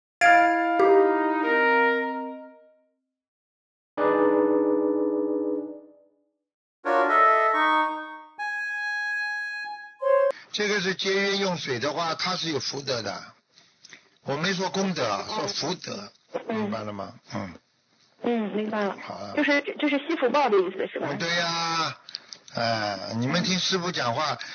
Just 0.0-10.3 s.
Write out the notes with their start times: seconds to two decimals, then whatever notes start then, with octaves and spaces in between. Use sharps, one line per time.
0.21 E4 D#5 F5 B5 F6 G#6 A6 D7
0.79 D#4 G4
1.43 C4 A#4 D#5
3.97 D4 D#4 G#4 B4 D5
6.85 D4 F4 F#4 A#4 C#5
7.09 A4 D#5 E5
7.54 D#4 C#6
8.39 G#5
10.01 C5 C#5 C6